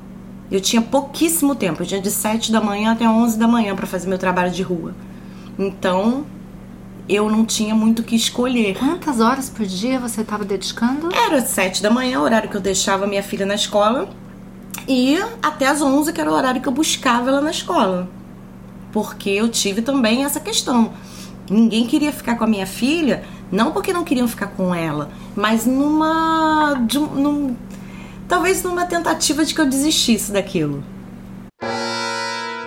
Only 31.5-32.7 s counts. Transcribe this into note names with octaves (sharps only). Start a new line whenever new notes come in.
A#2 E4 A#4 B4 C#5 G5 A5